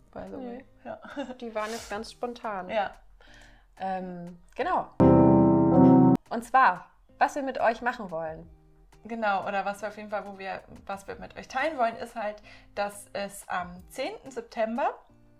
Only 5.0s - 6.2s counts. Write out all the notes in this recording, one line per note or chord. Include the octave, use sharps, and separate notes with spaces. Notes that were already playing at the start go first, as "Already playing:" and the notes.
Already playing: E2 C3 E3 G3 C4
C3 F#3 C4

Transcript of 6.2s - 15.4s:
Und zwar, was wir mit euch machen wollen. Genau, oder was wir auf jeden Fall, wo wir, was wir mit euch teilen wollen, ist halt, dass es am 10. September